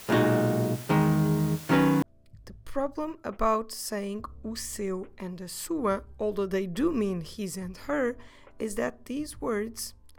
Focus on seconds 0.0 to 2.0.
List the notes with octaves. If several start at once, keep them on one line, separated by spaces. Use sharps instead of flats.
B1 A#2 G#3 D#4 F#4
E2 D#3 G#3
D#3 F#3 C#4 F#4 B4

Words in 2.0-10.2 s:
the problem about saying o seu and a sua, although they do mean his and her, is that these words